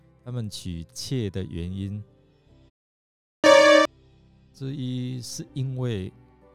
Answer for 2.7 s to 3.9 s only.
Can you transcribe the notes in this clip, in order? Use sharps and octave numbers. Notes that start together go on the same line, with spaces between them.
D#4 C#5 D5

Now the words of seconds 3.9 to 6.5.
之一，是因为